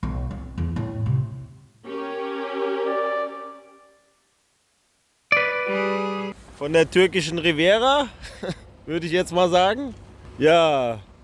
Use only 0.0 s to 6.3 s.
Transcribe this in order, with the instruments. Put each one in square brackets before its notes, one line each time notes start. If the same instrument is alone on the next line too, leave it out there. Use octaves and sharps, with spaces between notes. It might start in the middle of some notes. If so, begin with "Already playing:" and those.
[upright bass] B1
C4
E2
A2
C3
[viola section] C#4 G4 A#4
[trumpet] D5
[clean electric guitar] B4 D5
[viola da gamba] G3 G#4